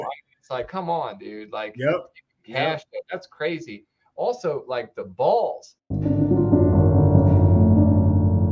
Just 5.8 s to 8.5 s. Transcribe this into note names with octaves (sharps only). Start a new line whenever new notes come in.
G#1
D3 D4
D4
F#3
F4
F#2 D4
G#1
D3
F#2
F3
A3
D3 D4
F#2
F3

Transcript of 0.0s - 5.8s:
So, it. it's like come on dude like Yep. cash. That's crazy. Also, like the balls